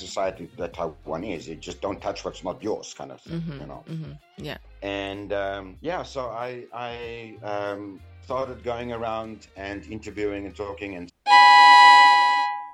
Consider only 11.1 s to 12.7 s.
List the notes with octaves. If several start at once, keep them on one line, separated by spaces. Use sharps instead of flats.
G#5 B5